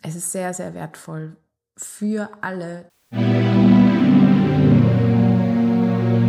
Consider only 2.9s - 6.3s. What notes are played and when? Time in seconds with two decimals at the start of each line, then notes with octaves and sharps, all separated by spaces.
3.11 A#2 G3 B3 E4
3.86 F#2 D3 G3 C4
4.61 A#2 F#3 A#3